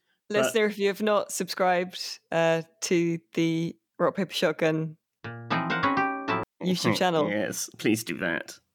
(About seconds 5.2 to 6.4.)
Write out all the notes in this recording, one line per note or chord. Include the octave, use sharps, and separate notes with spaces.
A#2
E3 F3 C4 D#4 G#4
A#4 C5 F5 F#5
C4 C#4 F#4 G#4 B4 C#5
G4
A2 F3 F#3 C4 E4 A5